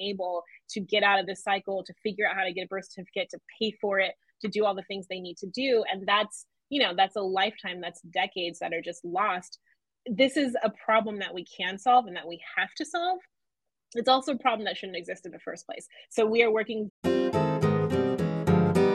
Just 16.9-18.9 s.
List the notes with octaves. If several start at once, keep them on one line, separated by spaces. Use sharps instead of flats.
G3 C4 F4
D#3 G#3 C4 E4 A4
G#2 D#3 G#3 B3
B2 G3 C4
E3 G#3 C#4
G2 D3 F3 G#3
G3 B3 D#4 G4